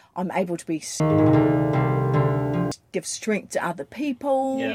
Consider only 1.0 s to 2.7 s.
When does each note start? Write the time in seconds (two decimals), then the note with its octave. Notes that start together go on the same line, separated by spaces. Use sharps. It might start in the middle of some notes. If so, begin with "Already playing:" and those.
Already playing: D#2 D#3
1.10 G#2
1.18 A#2
1.26 C3
1.33 D2 D3
1.73 C2 C3
2.13 D2 D3
2.53 F3